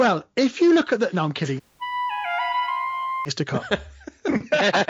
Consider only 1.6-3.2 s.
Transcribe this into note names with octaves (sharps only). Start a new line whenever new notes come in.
B5
G#5
F5
B5
B5
C6